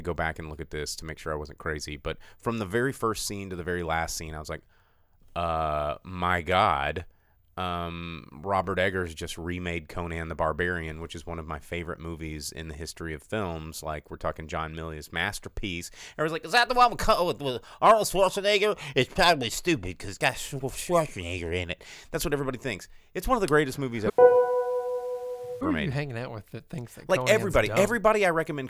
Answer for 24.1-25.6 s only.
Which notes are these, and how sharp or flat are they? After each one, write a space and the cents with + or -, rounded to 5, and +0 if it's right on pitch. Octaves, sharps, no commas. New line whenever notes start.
B4 +0 F#5 +0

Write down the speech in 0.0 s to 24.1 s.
go back and look at this to make sure I wasn't crazy, but from the very first scene to the very last scene, I was like, uh, my God, um, Robert Eggers just remade Conan the Barbarian, which is one of my favorite movies in the history of films. Like we're talking John Milius' masterpiece. Everyone's like, "Is that the one with, with, with Arnold Schwarzenegger?" It's probably stupid because it's got Schwarzenegger in it. That's what everybody thinks. It's one of the greatest movies who